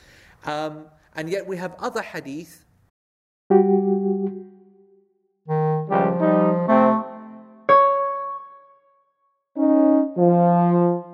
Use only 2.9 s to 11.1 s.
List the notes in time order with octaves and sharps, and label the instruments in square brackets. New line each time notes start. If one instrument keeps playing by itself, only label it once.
[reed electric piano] G3 F#4 G4
[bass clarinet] D#3
[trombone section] C#2 G3 G4 [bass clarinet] F3
[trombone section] G3 D#4
[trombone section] C3 C4 [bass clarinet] A3
[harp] C#5
[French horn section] C#4 D#4
F3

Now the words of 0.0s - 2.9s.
Um, and yet we have other hadith